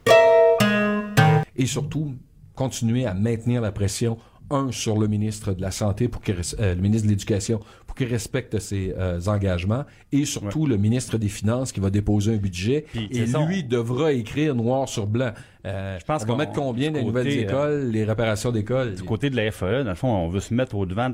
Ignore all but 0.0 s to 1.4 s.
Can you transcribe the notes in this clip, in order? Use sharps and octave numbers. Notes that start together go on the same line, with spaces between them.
A#4 C#5 E5
G#3
A2 D#3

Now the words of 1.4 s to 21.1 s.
Et surtout, continuer à maintenir la pression un sur le ministre de la santé pour qu'il euh, le ministre de l'éducation pour qu'il respecte ses euh, engagements et surtout le ministre des finances qui va déposer un budget et lui devra écrire noir sur blanc. Euh, Je pense on va qu'on- mettre combien côté, nouvelles euh, écoles, les réparations d'écoles? Du côté de la FAE, dans le fond, on veut se mettre au devant de